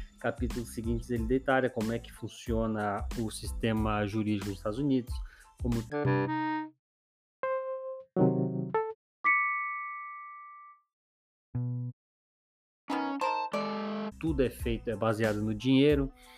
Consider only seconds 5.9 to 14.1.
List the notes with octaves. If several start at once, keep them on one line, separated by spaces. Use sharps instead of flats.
D3 G#6
G2 C3
D#4
C5
C3 D#3 F#3
A4
D6 B6 C#7
B2
D#3 B3 C#4 D#4
D#3 A#4 C5 A5
G#3 A4 D5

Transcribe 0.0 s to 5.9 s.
capítulos seguintes ele detalha como é que funciona o sistema jurídico dos Estados Unidos, como